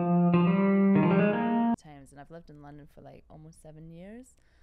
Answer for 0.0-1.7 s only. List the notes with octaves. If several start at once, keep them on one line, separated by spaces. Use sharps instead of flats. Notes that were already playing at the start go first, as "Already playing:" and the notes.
Already playing: F3
F3
G3
D#3
F3
G3
G#3
A#3